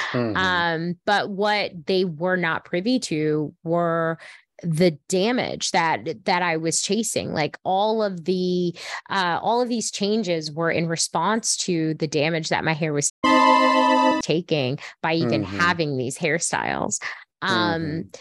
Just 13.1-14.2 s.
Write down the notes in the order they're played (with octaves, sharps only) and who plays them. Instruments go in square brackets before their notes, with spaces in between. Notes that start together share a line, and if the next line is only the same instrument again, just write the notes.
[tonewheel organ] C4 D#4 [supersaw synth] A5 B5 [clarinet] C6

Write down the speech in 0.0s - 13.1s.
Mm-hmm. Um, but what they were not privy to were the damage that that I was chasing like all of the uh all of these changes were in response to the damage that my hair was